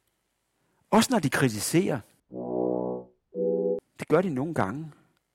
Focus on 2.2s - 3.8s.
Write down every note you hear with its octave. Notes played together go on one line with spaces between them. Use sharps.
B1
F#3 B3 E4 G4 G#4 B4